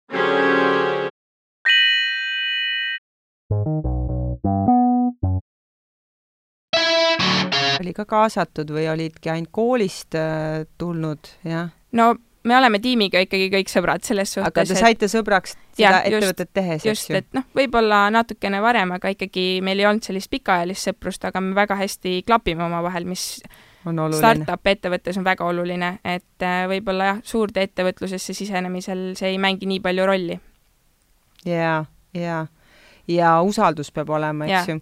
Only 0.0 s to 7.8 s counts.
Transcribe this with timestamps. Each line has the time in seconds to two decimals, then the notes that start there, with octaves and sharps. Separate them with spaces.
0.12 D3 F#3 C#4 G4 G#4 C5
1.65 G6 A#6 B6 D#7 F#7
3.51 G#2
3.66 D#3
3.84 B1
4.09 B1
4.44 G2
4.68 B3
5.23 F#2
6.74 E4 E5
7.20 D3 F#3
7.53 G#4 F5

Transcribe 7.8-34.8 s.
oli ka kaasatud või olidki ainult koolist äh, tulnud, jah? no me oleme tiimiga ikkagi kõik sõbrad selles suhtes. aga te saite sõbraks seda ettevõtet tehes, eks ju? just, et noh, võib-olla natukene varem, aga ikkagi meil ei olnud sellist pikaajalist sõprust, aga me väga hästi klapime omavahel, mis. Startup ettevõttes on väga oluline, et äh, võib-olla jah, suurde ettevõtlusesse sisenemisel see ei mängi nii palju rolli. jaa, jaa ja usaldus peab olema, eks ju.